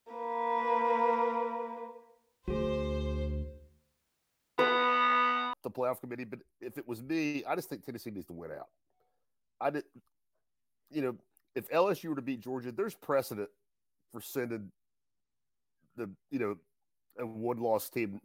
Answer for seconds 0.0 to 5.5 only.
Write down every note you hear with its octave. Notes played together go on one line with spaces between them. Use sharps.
A#3 B4
D2 F#4 G#4 C5
B3 B4